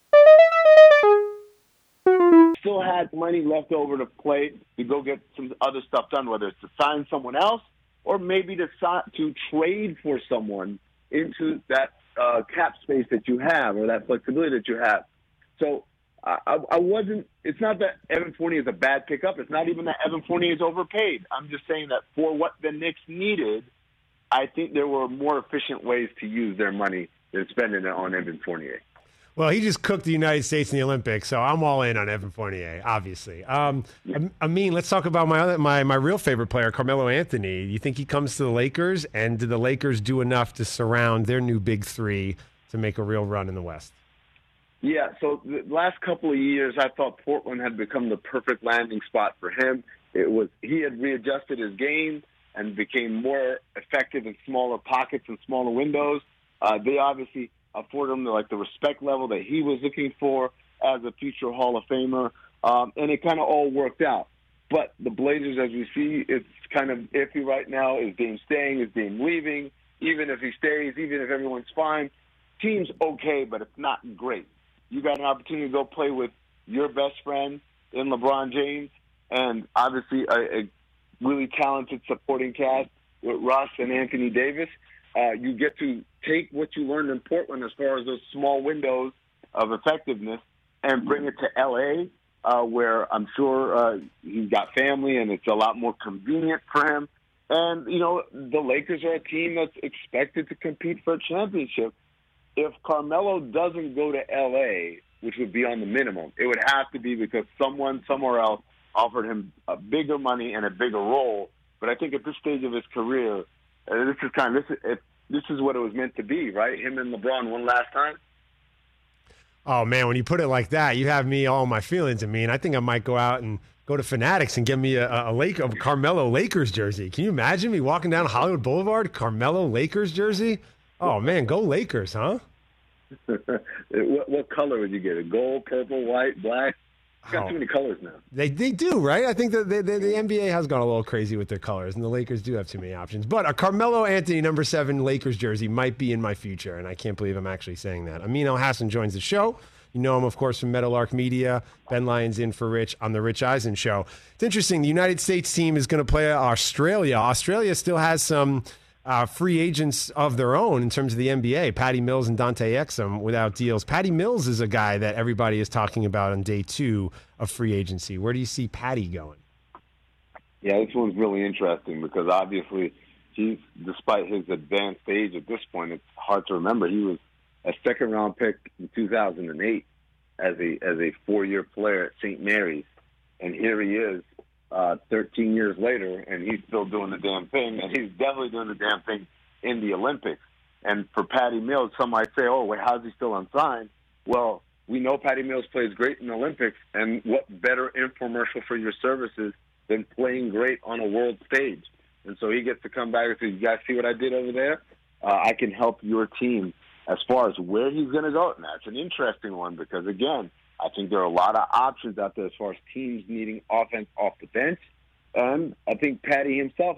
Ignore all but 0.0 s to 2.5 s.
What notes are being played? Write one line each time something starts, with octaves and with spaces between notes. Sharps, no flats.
D5
D#5
E5
E5
D#5
D#5
D5
G#4
F#4
F4
E4